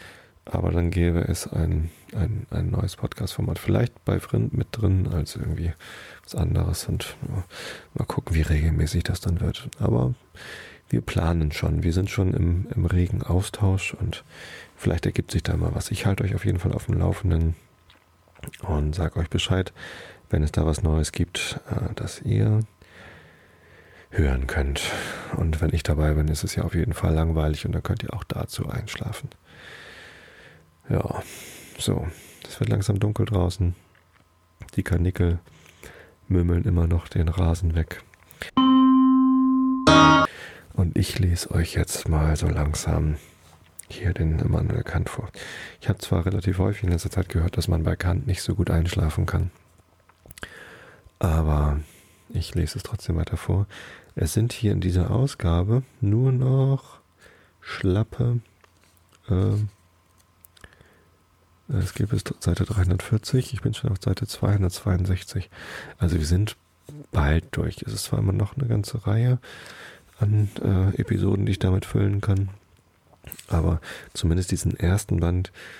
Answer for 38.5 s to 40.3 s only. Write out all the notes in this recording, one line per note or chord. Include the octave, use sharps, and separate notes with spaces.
C4 C6
E2 G2 D#3 C#4 D#4 C#6 D#6 F6